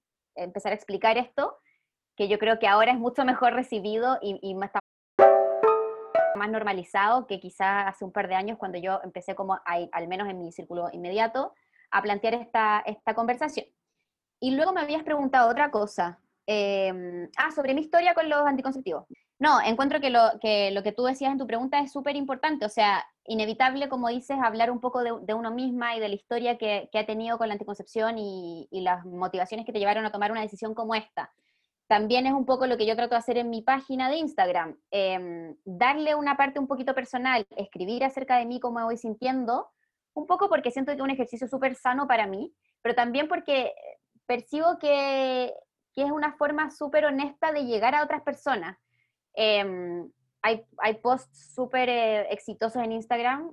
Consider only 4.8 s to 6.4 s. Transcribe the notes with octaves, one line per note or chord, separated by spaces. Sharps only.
G4 C#5 D5 E5 G5
A4 D#6
E5 F#5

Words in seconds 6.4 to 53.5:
más normalizado que quizás hace un par de años cuando yo empecé como, al menos en mi círculo inmediato, a plantear esta, esta conversación. Y luego me habías preguntado otra cosa, eh, ah, sobre mi historia con los anticonceptivos. No, encuentro que lo, que lo que tú decías en tu pregunta es súper importante, o sea, inevitable, como dices, hablar un poco de, uno misma y de la historia que, ha tenido con la anticoncepción y, las motivaciones que te llevaron a tomar una decisión como esta. También es un poco lo que yo trato de hacer en mi página de Instagram, em, darle una parte un poquito personal, escribir acerca de mí, cómo me voy sintiendo, un poco porque siento que es un ejercicio súper sano para mí, pero también porque percibo que, es una forma súper honesta de llegar a otras personas Em, hay, hay, posts súper eh, exitosos en Instagram,